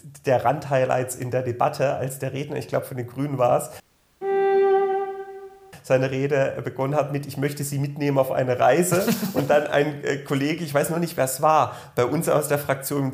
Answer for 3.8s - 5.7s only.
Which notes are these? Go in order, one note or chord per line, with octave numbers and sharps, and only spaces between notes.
G4